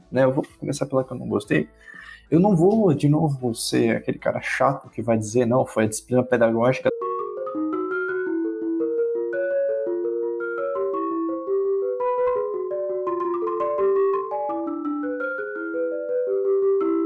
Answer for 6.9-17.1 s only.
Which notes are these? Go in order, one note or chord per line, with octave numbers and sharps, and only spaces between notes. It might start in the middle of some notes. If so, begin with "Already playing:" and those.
Already playing: A#4
F#4 C#6
G#4 D6
C5
D#6
D#4
F#4 E6
F#4 F6
F#4 F#6
E4
A4
E4
A#4
A#4
F4
C#5 F#6
C#5
A4
F4
A#4
F4
A#4 F6
C#5 E6
G4 C6
E4 C#6
E4
C5
G4
G4
B4
B4 B5
B4
C6
G#4
F#4
D5
F#4
F4 C6
F4 C6
D6
A4 C6
D5 C6
G4 C6
G4 C#6
A4 C6
D5 G#5
E4 D6
D4 E6
D4 E6
B4 F#6
C5 F6
G#4 F#6
E4 F6
B4
D5
B4
G4
G4
G4
E4 E6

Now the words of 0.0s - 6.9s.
né? Eu vou começar pela que eu não gostei. Eu não vou, de novo, ser aquele cara chato que vai dizer, não, foi a disciplina pedagógica